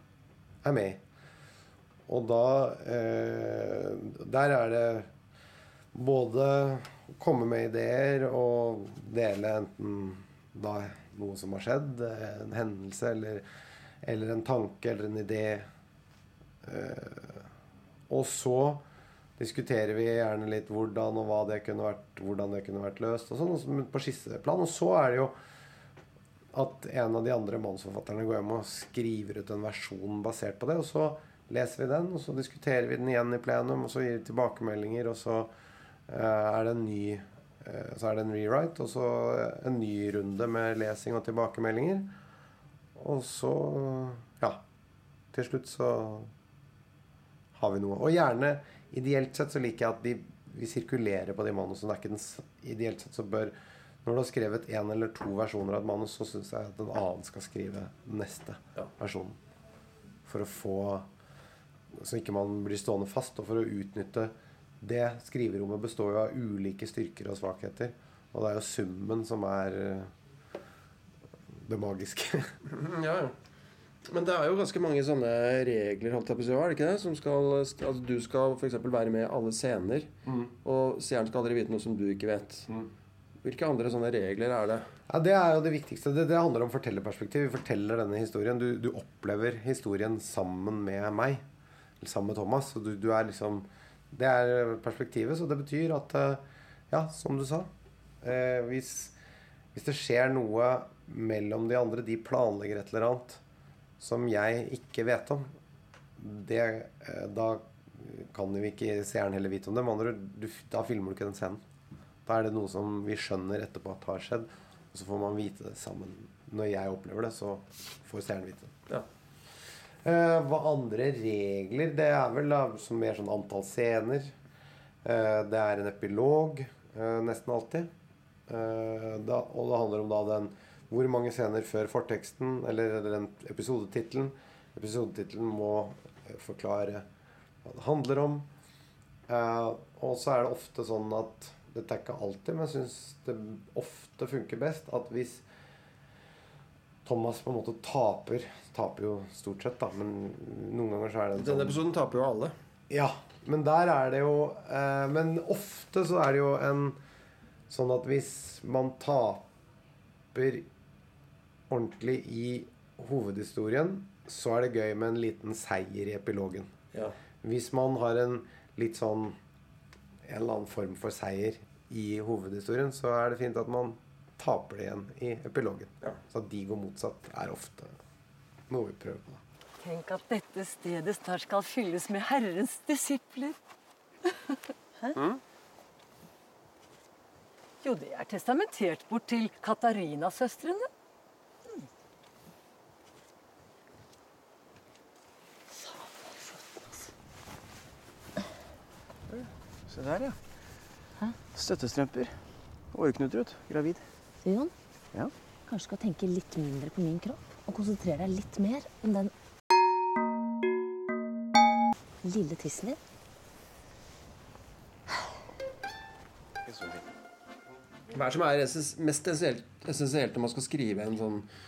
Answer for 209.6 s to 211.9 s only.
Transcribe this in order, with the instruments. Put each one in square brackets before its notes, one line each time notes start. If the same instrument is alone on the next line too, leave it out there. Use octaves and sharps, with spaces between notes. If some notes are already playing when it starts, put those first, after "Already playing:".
[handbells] F#4 A#5
A#3
F#4
A#3
A#3 G#5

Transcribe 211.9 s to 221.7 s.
lille tissen din. Hva er det som er mest essensielt, når man skal skrive en sånn